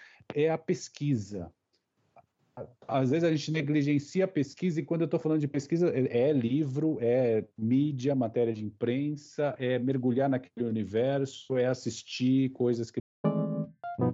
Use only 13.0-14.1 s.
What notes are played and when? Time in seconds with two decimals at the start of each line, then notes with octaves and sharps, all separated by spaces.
13.24 D#3 E3 G#3 A3 C4 D5
13.84 F5
13.98 G2 B2 F3 B3 D#4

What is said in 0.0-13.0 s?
é a pesquisa. Às vezes a gente negligencia a pesquisa, e quando eu estou falando de pesquisa, é, é livro, é mídia, matéria de imprensa, é mergulhar naquele universo, é assistir coisas que